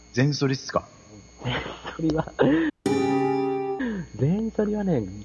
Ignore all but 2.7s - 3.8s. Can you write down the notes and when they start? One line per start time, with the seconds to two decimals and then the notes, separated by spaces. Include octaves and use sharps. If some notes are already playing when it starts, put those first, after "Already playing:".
2.86 C#3 G4 G#4 A6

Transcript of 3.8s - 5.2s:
全反りはね、